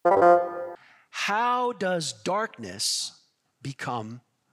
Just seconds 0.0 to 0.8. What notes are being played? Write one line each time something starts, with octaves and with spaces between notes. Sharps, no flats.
F3
G3
G2
F3